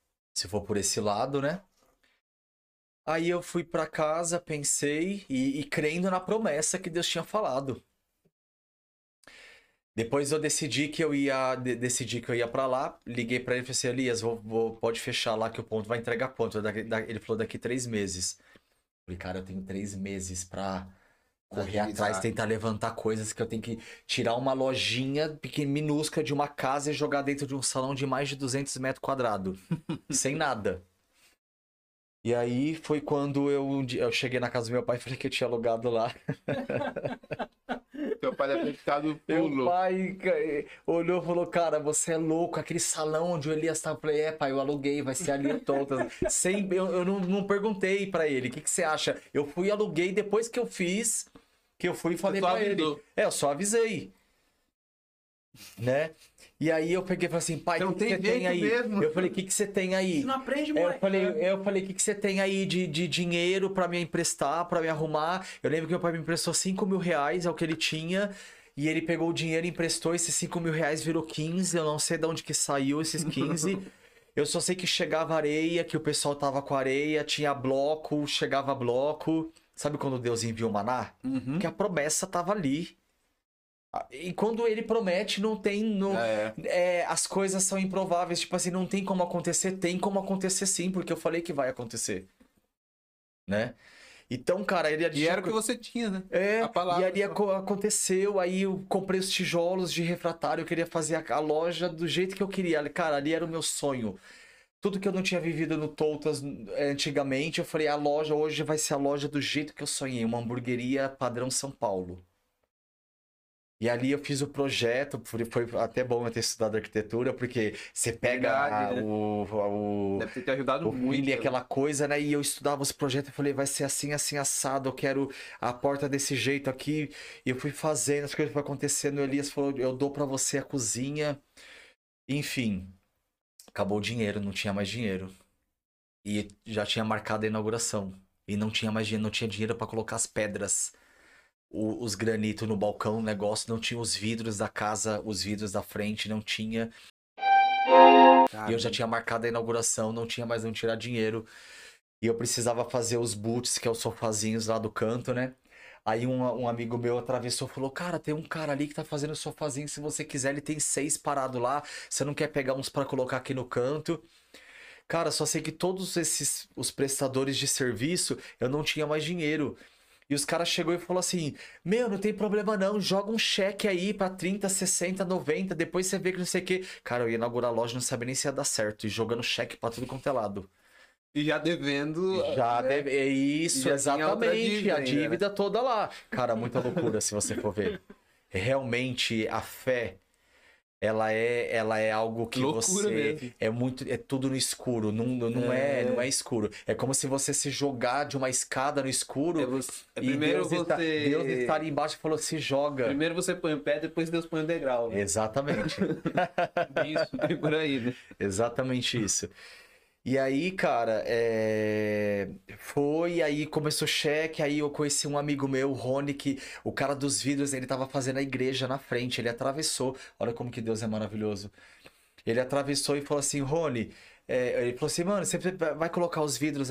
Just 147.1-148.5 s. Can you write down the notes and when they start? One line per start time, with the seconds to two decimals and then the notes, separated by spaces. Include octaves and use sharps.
147.41 G5
147.86 C4 F4 G#4 A#5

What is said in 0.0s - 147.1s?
se for por esse lado, né? Aí eu fui pra casa, pensei e, e crendo na promessa que Deus tinha falado. Depois eu decidi que eu ia de- decidi que eu ia para lá, liguei pra ele e falei assim, Elias, vou, vou- pode fechar lá que o ponto vai entregar da- Ele falou daqui três meses. Falei, cara, eu tenho três meses pra correr atrás, tentar levantar coisas que eu tenho que tirar uma lojinha pequena, minúscula de uma casa e jogar dentro de um salão de mais de 200 metros quadrados, sem nada. E aí foi quando eu, eu cheguei na casa do meu pai e falei que eu tinha alugado lá. Teu pai deve ter ficado Meu pulo. pai ca- olhou e falou, cara, você é louco, aquele salão onde o Elias tava. Eu falei, é, pai, eu aluguei, vai ser ali todo. Sem, eu eu não, não perguntei pra ele, o que, que você acha? Eu fui e aluguei depois que eu fiz, que eu fui e falei pra ele. É, eu só avisei. Né? E aí eu peguei e falei assim, pai, o que, você tem aí? mesmo. Eu falei, o que, que você tem aí? Você não aprende, É, eu moleque. falei, eu falei, o que, que você tem aí de, de dinheiro pra me emprestar, pra me arrumar? Eu lembro que meu pai me emprestou 5 mil reais, é o que ele tinha. E ele pegou o dinheiro e emprestou, esses 5 mil reais virou 15. Eu não sei de onde que saiu esses 15. eu só sei que chegava areia, que o pessoal tava com areia, tinha bloco, chegava bloco. Sabe quando Deus envia o maná? Uhum. Que a promessa tava ali. E quando ele promete, não tem. Não, É. é, as coisas são improváveis. Tipo assim, não tem como acontecer. Tem como acontecer sim, porque eu falei que vai acontecer. Né? Então, cara, ele E era o que você tinha, né? É, a palavra e ali só. aco- aconteceu, aí eu comprei os tijolos de refratário, eu queria fazer a, loja do jeito que eu queria. Cara, ali era o meu sonho. Tudo que eu não tinha vivido no Toutas eh, antigamente, eu falei, a loja hoje vai ser a loja do jeito que eu sonhei, uma hamburgueria padrão São Paulo. E ali eu fiz o projeto, foi até bom eu ter estudado arquitetura, porque você pega Verdade, né? o, o, Deve ter te ajudado o muito. feeling, aquela coisa, né? E eu estudava os projetos e falei, vai ser assim, assim, assado, eu quero a porta desse jeito aqui. E eu fui fazendo, as coisas foram acontecendo. O Elias falou, eu dou pra você a cozinha. Enfim, acabou o dinheiro, não tinha mais dinheiro. E já tinha marcado a inauguração. E não tinha mais dinheiro, não tinha dinheiro pra colocar as pedras. o- os granitos no balcão, o negócio, não tinha os vidros da casa, os vidros da frente, não tinha.